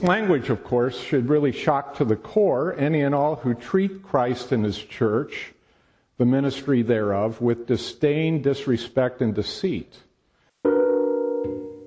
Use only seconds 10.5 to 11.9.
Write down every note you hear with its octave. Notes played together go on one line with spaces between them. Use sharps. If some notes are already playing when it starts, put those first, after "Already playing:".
D4 F#4 A#4 B4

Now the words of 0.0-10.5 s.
language, of course, should really shock to the core any and all who treat Christ and his church, the ministry thereof, with disdain, disrespect, and deceit.